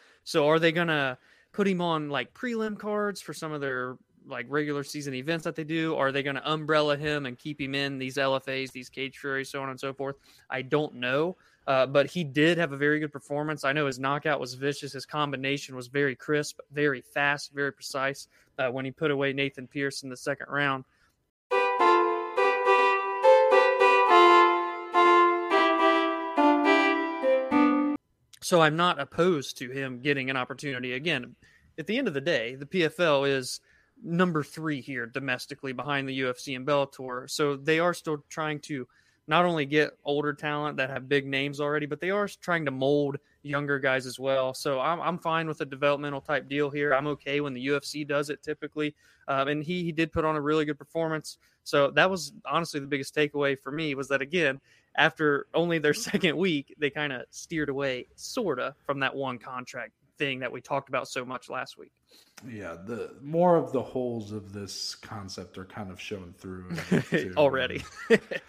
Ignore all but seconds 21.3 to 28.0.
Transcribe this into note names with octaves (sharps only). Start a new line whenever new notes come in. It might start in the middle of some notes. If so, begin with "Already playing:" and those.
G4 B4
F4 A4
G4 B4
G4 B4
A4 C5
G4 B4
G4 B4
F4 A4
F4 A4
E4 G4
E4 G4
D4 F4
E4 G4
C4
B3 D4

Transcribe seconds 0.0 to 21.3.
So are they gonna put him on like prelim cards for some of their like regular season events that they do? Are they gonna umbrella him and keep him in these LFAs, these cage furies, so on and so forth? I don't know. Uh, but he did have a very good performance. I know his knockout was vicious. His combination was very crisp, very fast, very precise uh, when he put away Nathan Pierce in the second round.